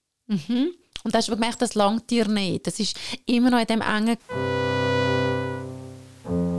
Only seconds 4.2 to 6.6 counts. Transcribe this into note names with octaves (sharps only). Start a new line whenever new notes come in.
G2 C3 B4
F2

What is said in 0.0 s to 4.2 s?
Mhm. Und hast du gemerkt, das langt dir nicht. Das ist immer noch in dem engen